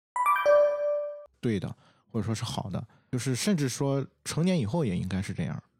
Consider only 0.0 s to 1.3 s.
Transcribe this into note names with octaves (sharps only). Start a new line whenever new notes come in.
B5
D6
G6
D5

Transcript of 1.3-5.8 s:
对的，或者说是好的。就是甚至说成年以后也应该是这样，